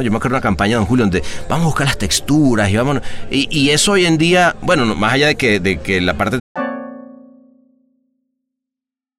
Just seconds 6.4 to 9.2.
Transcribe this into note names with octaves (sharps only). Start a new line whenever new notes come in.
A#3 C4 C#5 D5 F#5 A5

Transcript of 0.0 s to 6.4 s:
Yo me acuerdo de una campaña de Don Julio donde vamos a buscar las texturas y vamos... Y, eso hoy en día, bueno, más allá de que, de que la parte de